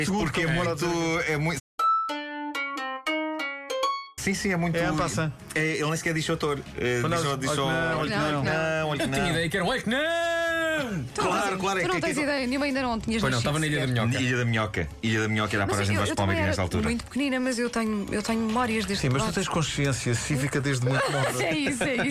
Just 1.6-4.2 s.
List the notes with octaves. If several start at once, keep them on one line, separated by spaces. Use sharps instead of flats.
E6
D4
C#4
C4
D#4
C#4
C5
C#6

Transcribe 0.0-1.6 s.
Seguro porque é que é, muito, é muito.